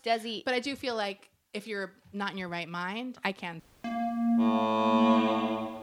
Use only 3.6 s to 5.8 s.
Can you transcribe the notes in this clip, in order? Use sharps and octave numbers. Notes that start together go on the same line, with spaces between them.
A#3
A2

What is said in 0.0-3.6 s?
Desi- But I do feel like if you're not in your right mind, I can